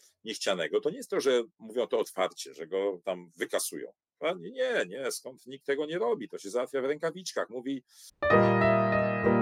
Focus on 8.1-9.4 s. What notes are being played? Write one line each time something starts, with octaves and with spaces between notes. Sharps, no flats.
D5
A#2 G3 A#3 D#5
E5
D#5
A#2 G3 A#3